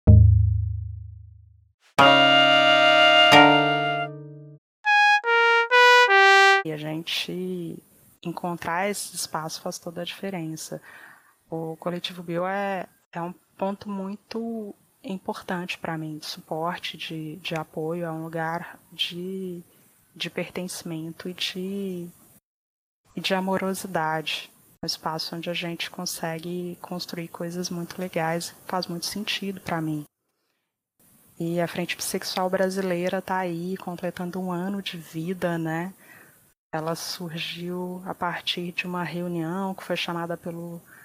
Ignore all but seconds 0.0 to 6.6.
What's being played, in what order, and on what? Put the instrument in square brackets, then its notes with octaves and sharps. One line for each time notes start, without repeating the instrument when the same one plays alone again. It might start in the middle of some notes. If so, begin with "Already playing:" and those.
[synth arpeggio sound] D#2 G#2
[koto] C#3 [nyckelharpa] D#4 D5 [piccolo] F5
[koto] D3 A#4
[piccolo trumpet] G#5
A#4
B4
G4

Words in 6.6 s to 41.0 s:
E a gente encontrar esse espaço faz toda a diferença. O coletivo Bio é, é um ponto muito importante para mim, de suporte, de, de apoio, é um lugar de, de pertencimento e de, e de amorosidade. Um espaço onde a gente consegue construir coisas muito legais, faz muito sentido para mim. E a Frente Bissexual Brasileira está aí, completando um ano de vida, né? Ela surgiu a partir de uma reunião que foi chamada pelo